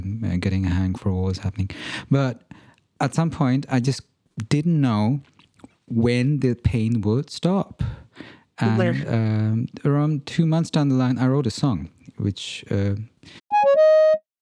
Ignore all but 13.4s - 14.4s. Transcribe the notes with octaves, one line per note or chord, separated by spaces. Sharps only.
G#5
C#5
D#5